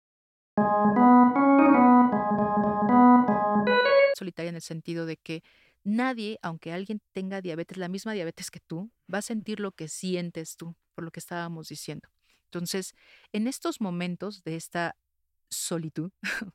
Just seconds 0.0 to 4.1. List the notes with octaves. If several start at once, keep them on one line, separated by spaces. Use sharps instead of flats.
G#3
B3
C#4
D#4
C#4
B3
G#3
G#3
G#3
B3
G#3
B4
C#5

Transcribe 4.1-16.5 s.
solitaria en el sentido de que nadie, aunque alguien tenga diabetes, la misma diabetes que tú, va a sentir lo que sientes tú, por lo que estábamos diciendo. Entonces, en estos momentos de esta solitud,